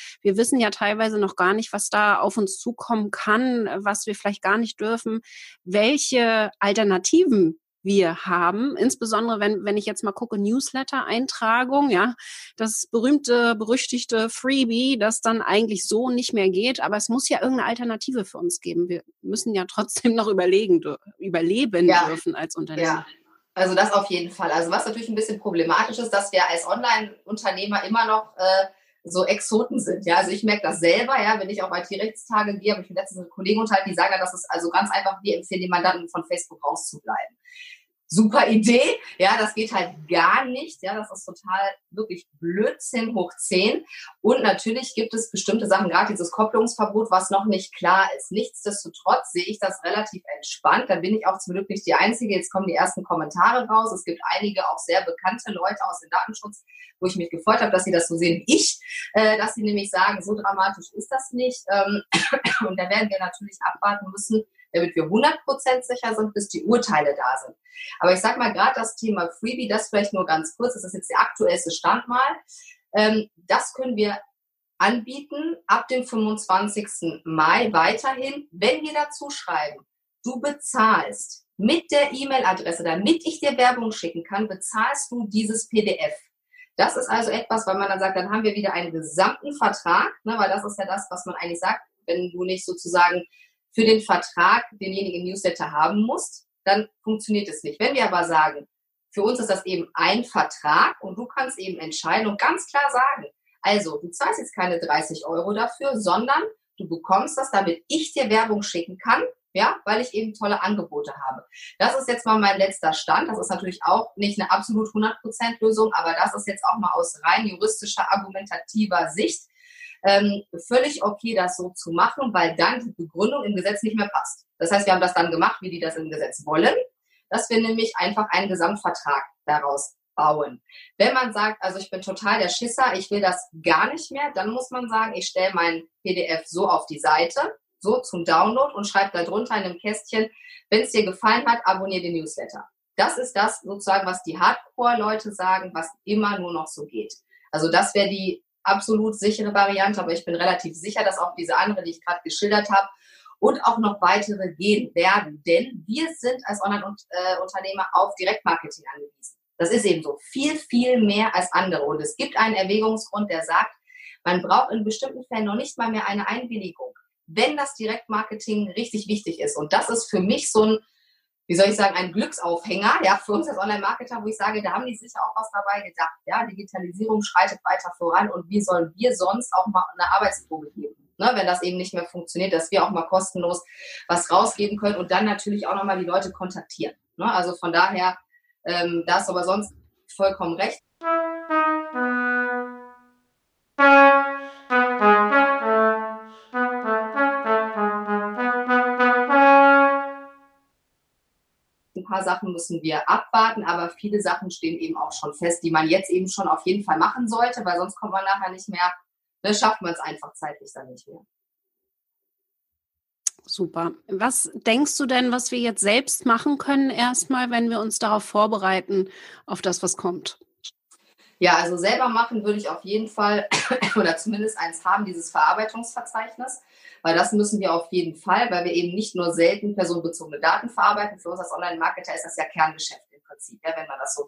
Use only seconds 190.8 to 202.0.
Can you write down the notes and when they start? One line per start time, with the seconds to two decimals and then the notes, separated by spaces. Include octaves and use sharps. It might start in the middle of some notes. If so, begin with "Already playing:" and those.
191.04 E4
191.50 D#4
191.95 B3
193.79 C#4
194.70 B3
195.01 G#3
195.31 C#4
195.62 A3
196.54 B3
196.84 A3
197.15 C#4
197.45 A3
197.76 G#3
198.07 G#3
198.37 B3
198.68 B3
198.98 B3
199.29 C#4